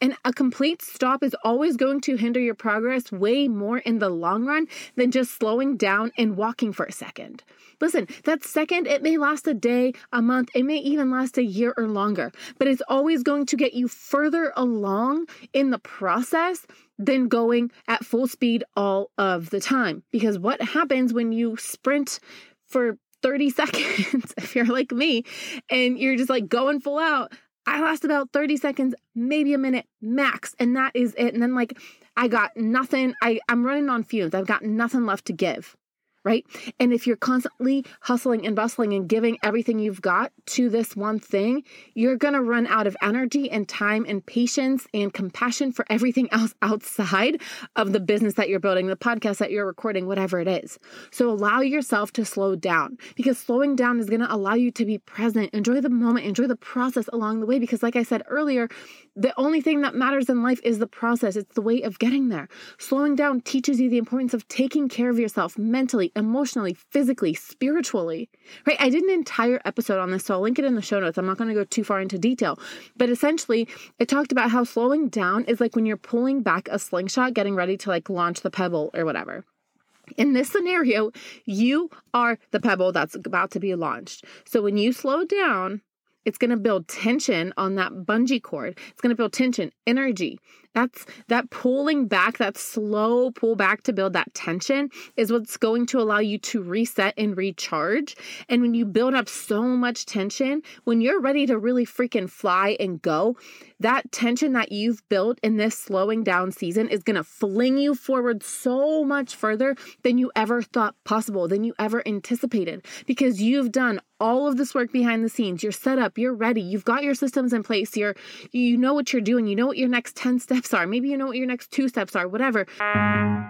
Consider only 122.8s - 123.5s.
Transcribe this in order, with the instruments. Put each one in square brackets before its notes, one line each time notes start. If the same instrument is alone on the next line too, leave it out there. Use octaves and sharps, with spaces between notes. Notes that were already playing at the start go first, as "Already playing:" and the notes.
Already playing: [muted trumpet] G#3
[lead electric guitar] G#2
G#2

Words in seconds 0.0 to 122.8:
And a complete stop is always going to hinder your progress way more in the long run than just slowing down and walking for a second. Listen, that second, it may last a day, a month, it may even last a year or longer, but it's always going to get you further along in the process than going at full speed all of the time. Because what happens when you sprint for 30 seconds if you're like me and you're just like going full out. I last about 30 seconds, maybe a minute max, and that is it. And then like I got nothing. I, I'm running on fumes. I've got nothing left to give right? And if you're constantly hustling and bustling and giving everything you've got to this one thing, you're going to run out of energy and time and patience and compassion for everything else outside of the business that you're building, the podcast that you're recording, whatever it is. So allow yourself to slow down because slowing down is going to allow you to be present, enjoy the moment, enjoy the process along the way. Because, like I said earlier, the only thing that matters in life is the process, it's the way of getting there. Slowing down teaches you the importance of taking care of yourself mentally, emotionally, physically, spiritually. Right? I did an entire episode on this, so I'll link it in the show notes. I'm not going to go too far into detail. But essentially, it talked about how slowing down is like when you're pulling back a slingshot, getting ready to like launch the pebble or whatever. In this scenario, you are the pebble that's about to be launched. So when you slow down, it's going to build tension on that bungee cord. It's going to build tension, energy. That's that pulling back, that slow pull back to build that tension is what's going to allow you to reset and recharge. And when you build up so much tension, when you're ready to really freaking fly and go, that tension that you've built in this slowing down season is going to fling you forward so much further than you ever thought possible, than you ever anticipated, because you've done all of this work behind the scenes. You're set up, you're ready, you've got your systems in place, you're you know what you're doing, you know what your next 10 steps are, maybe you know what your next two steps are, whatever.